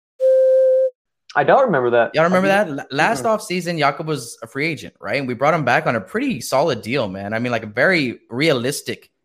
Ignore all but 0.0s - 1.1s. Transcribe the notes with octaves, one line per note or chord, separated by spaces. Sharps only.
C5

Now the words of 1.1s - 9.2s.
I don't remember that. Y'all remember that? Last mm-hmm. off season, Jakob was a free agent, right? And we brought him back on a pretty solid deal, man. I mean, like a very realistic